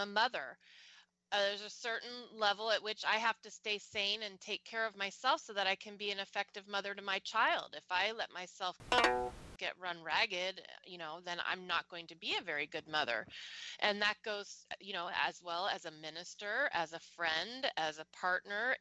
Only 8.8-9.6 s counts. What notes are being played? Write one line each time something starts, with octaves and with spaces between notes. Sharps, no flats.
B3
A#3
B2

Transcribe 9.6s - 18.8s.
get run ragged, you know, then I'm not going to be a very good mother. And that goes, you know, as well as a minister, as a friend, as a partner,